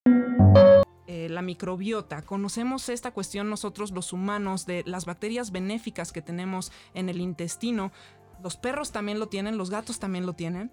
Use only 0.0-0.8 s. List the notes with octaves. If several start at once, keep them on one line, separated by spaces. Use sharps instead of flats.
B3
G2
C#5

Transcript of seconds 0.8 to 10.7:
eh, la microbiota. Conocemos esta cuestión nosotros los humanos de las bacterias benéficas que tenemos en el intestino. Los perros también lo tienen, los gatos también lo tienen.